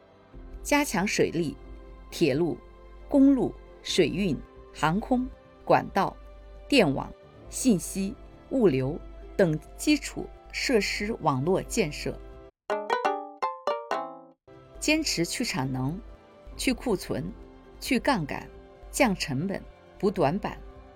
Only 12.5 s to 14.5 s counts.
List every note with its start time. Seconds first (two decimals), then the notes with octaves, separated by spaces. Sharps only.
12.70 G#3 D4
12.90 A#4 B4
13.05 D4 G4 G#4
13.42 C5 A5
13.67 A#4 D5
13.91 E3 C4 C#4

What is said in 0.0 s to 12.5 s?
加强水利、铁路、公路、水运、航空、管道、电网、信息、物流等基础设施网络建设，